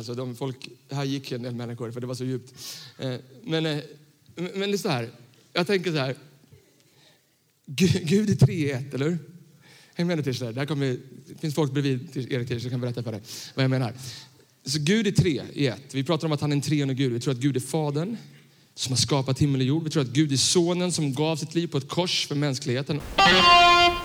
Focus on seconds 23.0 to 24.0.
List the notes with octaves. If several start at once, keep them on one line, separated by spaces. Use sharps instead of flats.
G4
F3
F#3
F4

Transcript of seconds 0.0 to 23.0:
Alltså de folk, här gick en del människor för det var så djupt. Eh, men, eh, men det är så här, jag tänker så här, Gud är tre i ett, eller hur? Häng med nu Tisha. Kommer, det finns folk bredvid Erik Tisha som kan berätta för dig vad jag menar. Så Gud är tre i ett. Vi pratar om att han är en treende Gud. Vi tror att Gud är Fadern som har skapat himmel och jord. Vi tror att Gud är sonen som gav sitt liv på ett kors för mänskligheten,